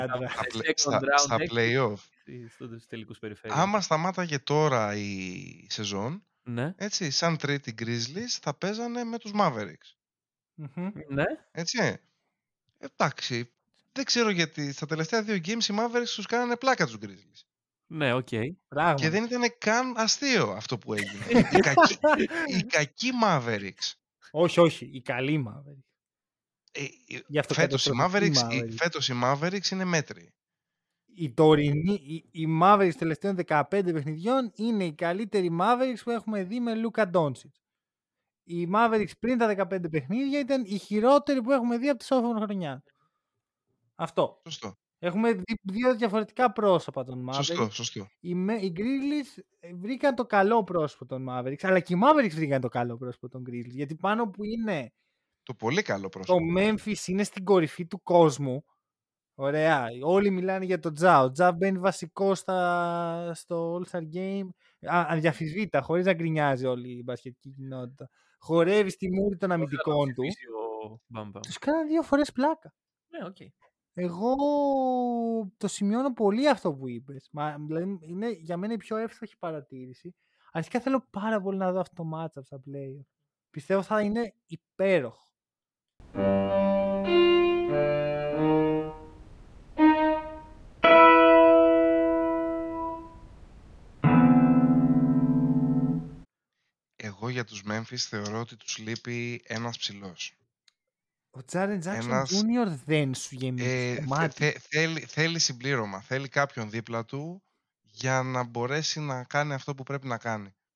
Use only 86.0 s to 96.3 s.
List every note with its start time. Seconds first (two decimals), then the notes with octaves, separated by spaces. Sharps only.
86.15 G2
86.48 G3
87.05 F4
87.68 D3
88.35 D#3
89.77 D#4
90.84 E4 B4 E5
94.04 D3 E3 B3 C4